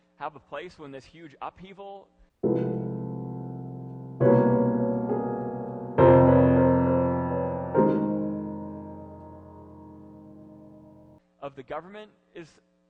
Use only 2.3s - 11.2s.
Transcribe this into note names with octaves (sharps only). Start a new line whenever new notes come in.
C2 C3 F3 G#3 A4 B4
C2 B2 G3 A#3 B4 C#5
B4 C#5
B4 C#5
G#4 A#4
F2 C3 F3 A#4 C5
B4 C#5
A#4 C5
A#4 C5
B4 C#5
D#3 G#3 A#4 C5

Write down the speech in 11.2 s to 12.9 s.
of the government is